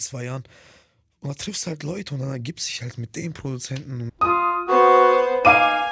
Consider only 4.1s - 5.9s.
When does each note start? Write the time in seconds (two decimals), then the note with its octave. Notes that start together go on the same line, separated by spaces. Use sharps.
4.21 F4 D#6
4.68 B3 F#4 C5
5.45 D#4 F5 G#5 D6 D#7